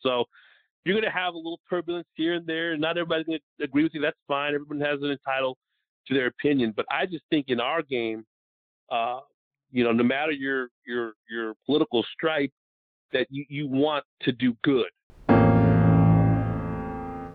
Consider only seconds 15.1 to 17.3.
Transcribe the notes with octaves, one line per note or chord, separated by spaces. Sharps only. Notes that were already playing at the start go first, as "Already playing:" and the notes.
A1 F2 A#3 C#4